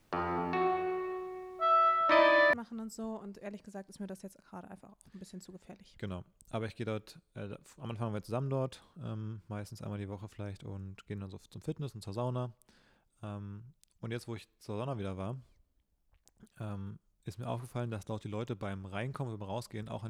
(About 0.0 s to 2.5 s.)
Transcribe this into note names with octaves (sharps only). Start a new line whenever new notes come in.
F2
F#4
E5
D#4 E4 D5 D#5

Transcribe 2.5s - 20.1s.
machen und so. Und ehrlich gesagt ist mir das jetzt gerade einfach auch ein bisschen zu gefährlich. Genau. Aber ich gehe dort, äh, am Anfang waren wir zusammen dort, ähm, meistens einmal die Woche vielleicht und gehen dann so zum Fitness und zur Sauna. Ähm, und jetzt, wo ich zur Sauna wieder war, ähm, ist mir aufgefallen, dass dort die Leute beim Reinkommen und beim Rausgehen auch in